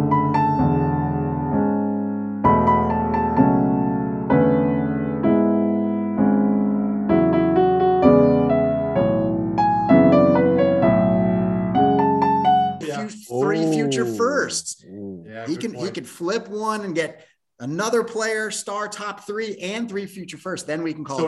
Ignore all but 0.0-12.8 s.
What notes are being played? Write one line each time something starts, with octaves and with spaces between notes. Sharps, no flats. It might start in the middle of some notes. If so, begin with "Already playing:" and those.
Already playing: F#1 F#2 D3 A3
B5
A5
E1 E2 D3 G#3
G#2 G#3 C#4
E1 E2 B2 A3 B5
B5
A5
A5
C#2 B2 F#3 A3 C#4 A5
E2 D3 A3 C#4 B4
G#2 G#3 B3 E4
G#1 G#2 G#3 C#4
E2 C#3 F#3 E4
E4
F#4
F#4
E2 C#3 G#3 B3 D5
E5
B1 A2 E3 C#5
G#5
G#1 F#2 C#3 E3 B3 E5
D5
B4
C#5
B1 A2 F#3 E5
F#2 C#3 G#3 F#5
A5
A5
F#5